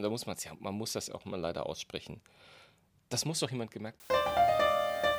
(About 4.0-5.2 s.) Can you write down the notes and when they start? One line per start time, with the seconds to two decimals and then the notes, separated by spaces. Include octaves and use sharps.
4.10 C5
4.14 D5
4.26 G5
4.37 F5
4.48 D#5
4.59 D5
5.04 D5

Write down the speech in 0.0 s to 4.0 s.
da muss man ja, man muss das auch mal leider aussprechen. Das muss doch jemand gemerkt.